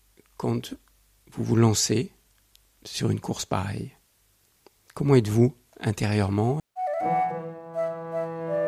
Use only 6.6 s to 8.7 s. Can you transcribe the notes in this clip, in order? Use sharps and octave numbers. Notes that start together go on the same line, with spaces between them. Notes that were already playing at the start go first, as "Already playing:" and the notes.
F#5
D5
E5
E3 F#5
E3
E5
E5
D5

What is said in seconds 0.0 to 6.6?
quand vous vous lancez sur une course pareille? Comment êtes-vous intérieurement?